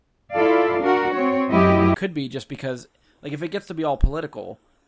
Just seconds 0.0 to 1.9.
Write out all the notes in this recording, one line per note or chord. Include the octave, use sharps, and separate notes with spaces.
E4 F4 A4 D5 F5
D4 F#4 A#4
C4 C#5
F#2 F#3 A3 E4 G4 D#5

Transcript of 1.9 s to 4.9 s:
could be just because like if it gets to be all political,